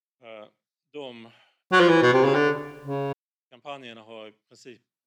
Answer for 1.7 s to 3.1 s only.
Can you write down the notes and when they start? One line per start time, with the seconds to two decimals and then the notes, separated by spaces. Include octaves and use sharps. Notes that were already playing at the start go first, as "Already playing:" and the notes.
1.72 F#3
1.80 F3
1.88 E3
2.03 B2
2.13 C3
2.24 C#3
2.35 D3
2.82 C#3